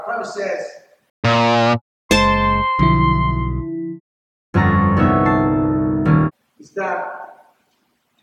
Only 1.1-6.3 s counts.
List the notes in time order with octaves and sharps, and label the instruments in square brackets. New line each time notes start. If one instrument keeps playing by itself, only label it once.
[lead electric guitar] A#2
[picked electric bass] F#1 G#3 [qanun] C5 A5 [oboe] C6
[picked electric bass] B1 [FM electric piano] D3 F3 E4
[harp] G1 F2 C#4 D4 A#5 C#6
C2 B3 D#4 C#5 E5
A5 C7
D#1 A#3 C#4